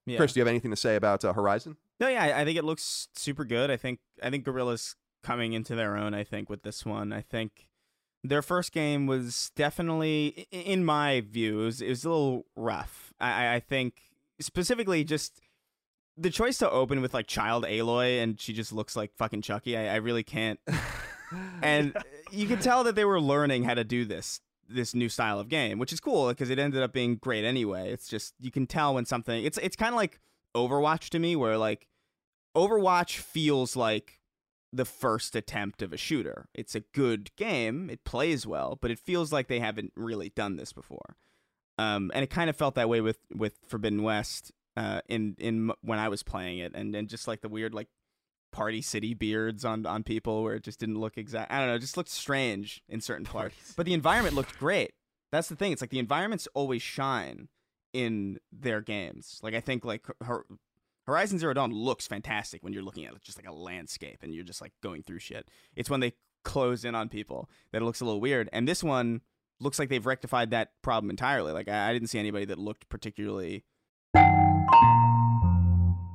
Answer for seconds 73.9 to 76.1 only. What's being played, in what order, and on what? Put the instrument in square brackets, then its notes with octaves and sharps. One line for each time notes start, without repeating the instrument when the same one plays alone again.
[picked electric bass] F#2 D#3 [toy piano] D#4 F#5 G5
[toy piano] A#5 C6
[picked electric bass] A#2 A#3
F2 F3